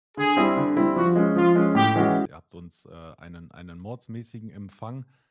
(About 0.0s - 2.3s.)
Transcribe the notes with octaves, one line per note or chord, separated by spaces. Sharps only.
D3 G#4
G3 C4 E4
D3
G3 C4 E4
F3 F#4
G#3 C#4
F3 F4
G#3 C#4
A2 G4
E3 G#3 C#4 F#4